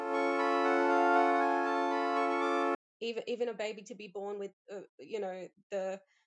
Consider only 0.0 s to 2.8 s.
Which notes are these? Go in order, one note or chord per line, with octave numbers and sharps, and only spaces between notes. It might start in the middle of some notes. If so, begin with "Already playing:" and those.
Already playing: C#4 F4 A4
C#6
B5
F#5
F5
F#5
F#5
G#5
A5
B5
C#6
C#6
D6